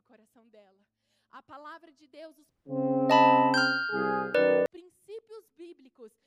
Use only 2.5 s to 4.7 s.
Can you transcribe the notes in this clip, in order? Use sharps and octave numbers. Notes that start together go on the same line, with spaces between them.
C#3 C4
D#5 A5 B5
F6 G6
C2 G#4
F#2 D#3 B4 D5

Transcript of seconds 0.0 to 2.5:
coração dela. A palavra de Deus, os